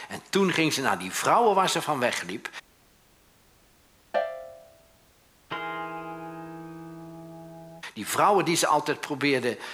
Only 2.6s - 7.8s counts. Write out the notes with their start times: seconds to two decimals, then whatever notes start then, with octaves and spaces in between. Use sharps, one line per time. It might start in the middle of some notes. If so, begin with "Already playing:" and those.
4.14 C5 D5 E5 F5 G5
5.51 E3 D#4 G#4 A#4 C6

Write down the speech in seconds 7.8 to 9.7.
Die vrouwen die ze altijd probeerde